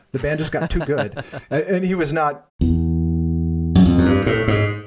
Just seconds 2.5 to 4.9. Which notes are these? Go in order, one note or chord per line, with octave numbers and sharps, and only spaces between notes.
E2
F#2
F2
F#2
G2
A2
G#2